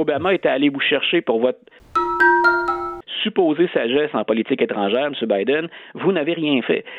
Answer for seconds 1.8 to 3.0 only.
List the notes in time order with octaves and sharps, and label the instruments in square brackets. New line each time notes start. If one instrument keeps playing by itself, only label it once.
[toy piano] F4 [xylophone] E6
[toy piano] F4 [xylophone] G6
[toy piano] E5 [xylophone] F6
[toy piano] G5 [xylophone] E6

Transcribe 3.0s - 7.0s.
supposée sagesse en politique étrangère, M. Biden, vous n'avez rien fait.